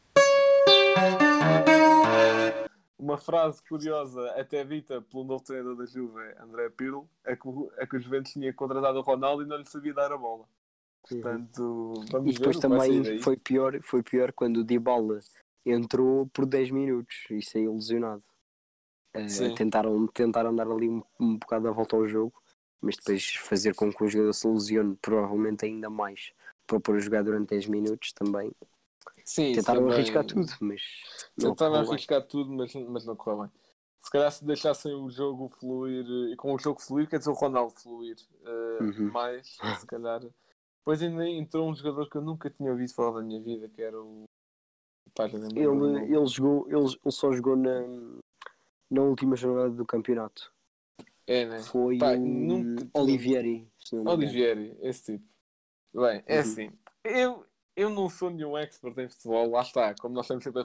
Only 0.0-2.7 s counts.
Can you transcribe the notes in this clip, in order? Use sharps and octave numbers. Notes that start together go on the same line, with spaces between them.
C#5
G4
F#3
D4
D#2
D#4
A2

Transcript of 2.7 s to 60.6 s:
Uma frase curiosa, até dita pelo novo treinador da Juve, André Pirlo, é que, o, é que o Juventus tinha contratado o Ronaldo e não lhe sabia dar a bola. Portanto, vamos E depois ver também foi pior, foi pior quando o Dybala entrou por 10 minutos e saiu lesionado. Sim. tentaram, tentaram dar ali um, um bocado a volta ao jogo, mas depois fazer com que o jogador se lesione provavelmente ainda mais para pôr a jogar durante 10 minutos também. Sim, Tentaram também- arriscar tudo, mas não Tentaram arriscar tudo, mas, mas não correu bem. Se calhar se deixassem o jogo fluir, eh, e com o jogo fluir, quer dizer o Ronaldo fluir eh, Uhum. mais, se calhar. Depois ainda entrou um jogador que eu nunca tinha ouvido falar da minha vida, que era o. Pá, Ele, ele, jogou, ele, ele só jogou na, na última jornada do campeonato. É, né? Foi Pá, o nunca Olivieri. Olivieri, esse tipo. Bem, é Uhum. assim. Eu, eu não sou nenhum expert em futebol, lá está, como nós estamos sempre a